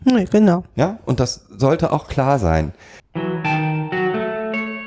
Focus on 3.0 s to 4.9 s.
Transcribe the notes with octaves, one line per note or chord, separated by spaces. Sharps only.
E3 F#3
D#3 G5 A5
F#3 F#4
A3
C#5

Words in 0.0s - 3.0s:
Nee, genau. Ja, und das sollte auch klar sein.